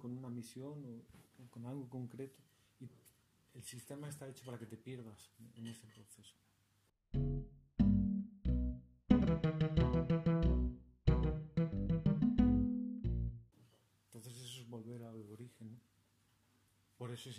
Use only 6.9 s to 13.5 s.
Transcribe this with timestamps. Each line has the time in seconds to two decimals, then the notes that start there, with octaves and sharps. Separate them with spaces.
7.14 E1 E2 C#3
7.79 G#1 G2 G3 A#3
8.45 B1 B2
9.10 C#2 G#3 B3
9.14 C#3
9.22 G3
9.27 E3
9.44 D#3
9.60 D#3
9.77 C#2 E3
9.80 B2
9.93 E3
10.10 E3
10.26 E3
10.42 B1 B2
11.07 B1 B2 D#3
11.23 D#3
11.57 E3
11.72 G1 G2
11.89 E3
12.06 D#3 G3
12.22 G#3 B3
12.38 A#1 G#2 G#3 B3
13.04 A#1 A#2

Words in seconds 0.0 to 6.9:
con una misión o, con algo concreto y el sistema está hecho para que te pierdas en ese proceso.